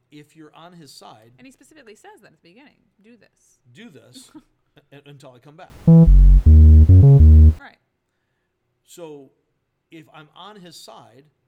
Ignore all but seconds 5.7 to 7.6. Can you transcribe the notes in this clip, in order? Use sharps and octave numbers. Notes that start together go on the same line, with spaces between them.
E3
F#1
D#2
F#2
C#3
D#2